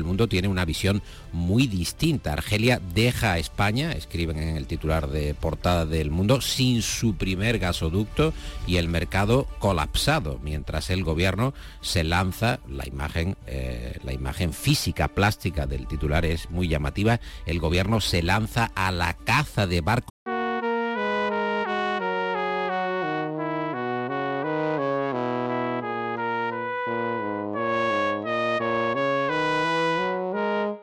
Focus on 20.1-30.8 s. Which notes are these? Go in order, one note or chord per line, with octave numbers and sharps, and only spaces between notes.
A#3 F#4
A#3 A#4
G#3 B4
A#4
G#3 F#4
F#3 A#4
G#4
F#4
D#3
E4
B2 F#4
C#3 F#4
D#3 B4
C#3 C#5
B2 E4
E4
A#2 G#4
A#4
B4
A#2
G#2
A#2 C#5
G#2
A#2 D#5
A#2 C#5
C#3 C#5
D#3 B4
E3
F#3
G#3 A#4